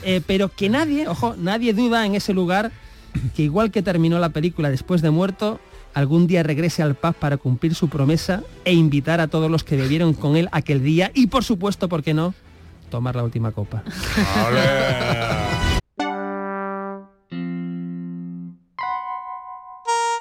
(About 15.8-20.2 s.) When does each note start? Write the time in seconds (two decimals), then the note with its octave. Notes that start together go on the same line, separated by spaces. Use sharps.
15.99 G3 D4 F#5
17.32 F3 C4
18.79 F#5 B5 C6
19.88 A#4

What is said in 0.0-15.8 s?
Eh, pero que nadie, ojo, nadie duda en ese lugar que igual que terminó la película después de muerto, algún día regrese al pub para cumplir su promesa e invitar a todos los que bebieron con él aquel día y por supuesto, ¿por qué no? Tomar la última copa.